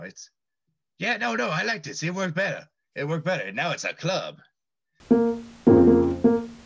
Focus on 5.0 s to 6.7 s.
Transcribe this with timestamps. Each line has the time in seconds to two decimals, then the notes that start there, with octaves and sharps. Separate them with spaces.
5.11 A#3
5.67 F2 C#3 F3 A#3
5.77 C4
5.87 A#3
6.24 A#3